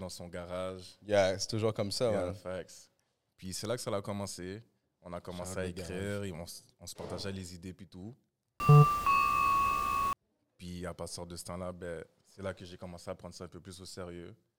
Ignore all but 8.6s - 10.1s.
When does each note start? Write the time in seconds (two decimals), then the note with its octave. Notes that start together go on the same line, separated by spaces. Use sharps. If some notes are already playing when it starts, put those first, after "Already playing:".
Already playing: D6
8.69 D3
9.06 C#6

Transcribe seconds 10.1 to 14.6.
Puis à partir de ce temps-là, ben, c'est là que j'ai commencé à prendre ça un peu plus au sérieux.